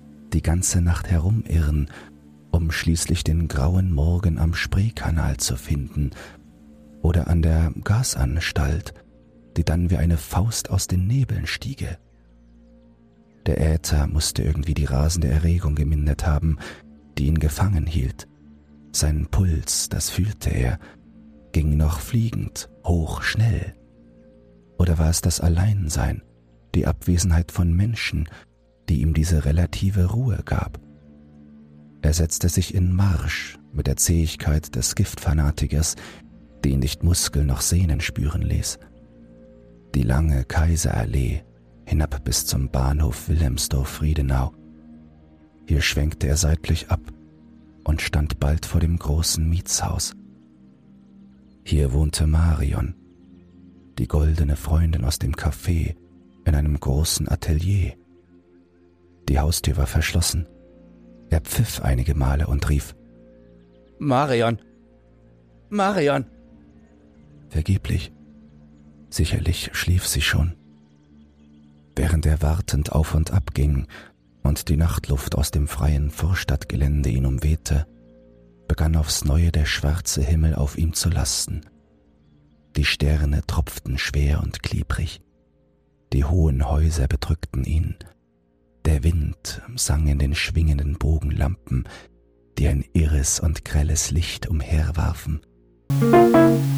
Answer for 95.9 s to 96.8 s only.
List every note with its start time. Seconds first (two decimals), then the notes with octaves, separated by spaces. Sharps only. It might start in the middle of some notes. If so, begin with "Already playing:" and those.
Already playing: C#3
96.02 A#3
96.13 F4
96.34 C#3 E4